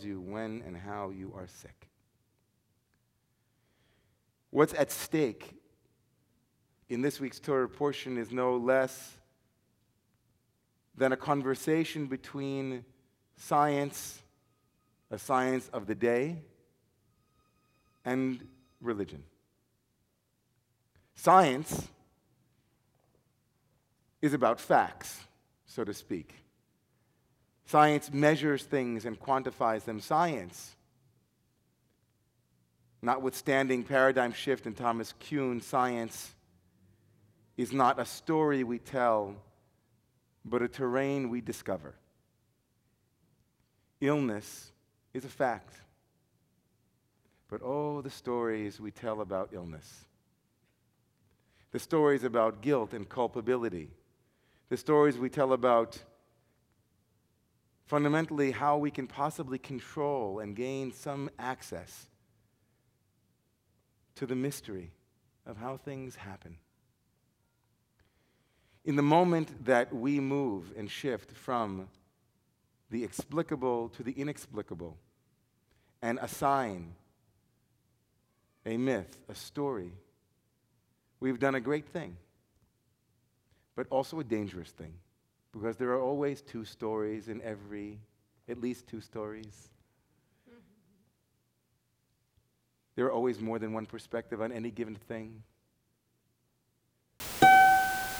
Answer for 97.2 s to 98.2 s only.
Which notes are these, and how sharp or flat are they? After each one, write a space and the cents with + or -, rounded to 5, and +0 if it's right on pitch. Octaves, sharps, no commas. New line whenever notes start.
G5 -45